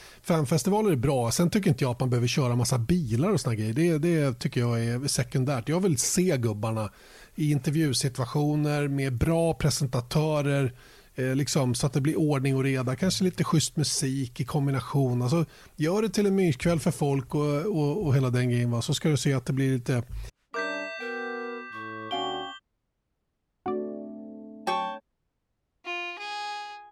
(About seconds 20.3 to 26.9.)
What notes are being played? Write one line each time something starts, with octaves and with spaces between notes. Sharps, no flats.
G3 C#4 D4 A#4 E5 D6 G6 B6
B3 F#4 A#4 G5
A2 C#6
D#2 C#4 D4 F#4 F5 G5 G7
A3 C4 D4 F#4 D5
F#3 C#5 G5 A5 C#6
F4
G#4